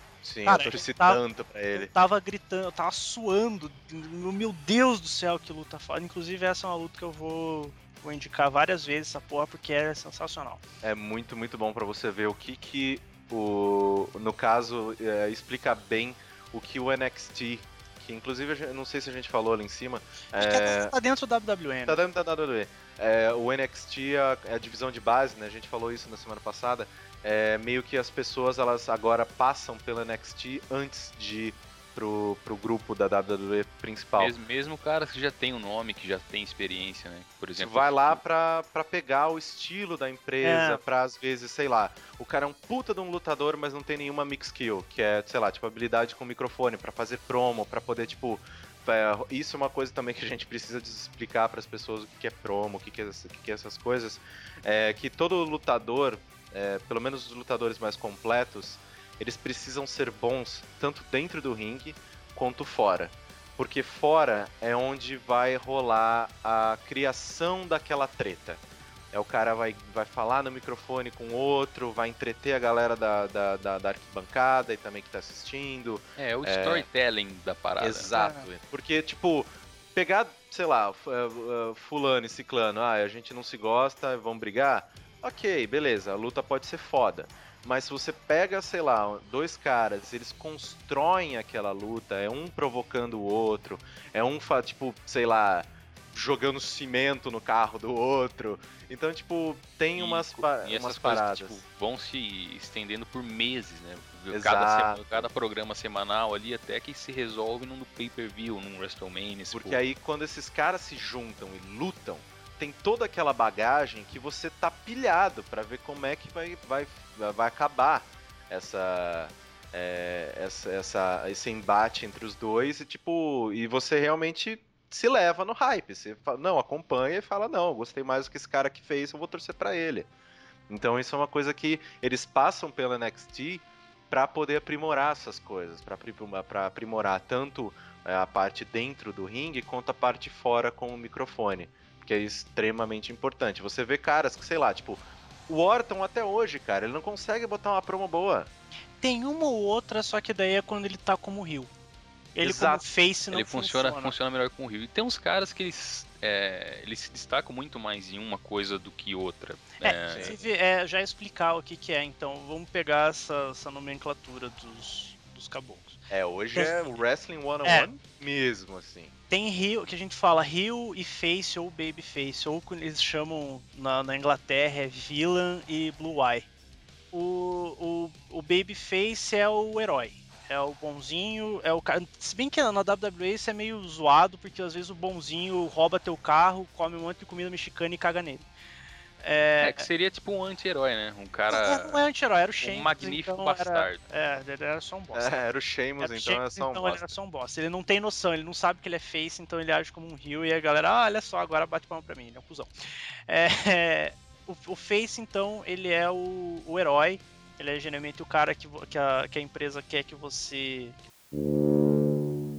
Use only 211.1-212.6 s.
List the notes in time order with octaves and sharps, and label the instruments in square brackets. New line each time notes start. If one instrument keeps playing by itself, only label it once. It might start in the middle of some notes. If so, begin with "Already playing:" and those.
[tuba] D2